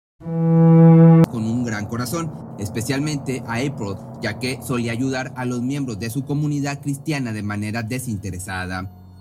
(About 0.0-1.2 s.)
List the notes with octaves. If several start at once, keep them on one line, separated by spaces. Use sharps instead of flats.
E3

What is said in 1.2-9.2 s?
con un gran corazón, especialmente a April, ya que solía ayudar a los miembros de su comunidad cristiana de manera desinteresada.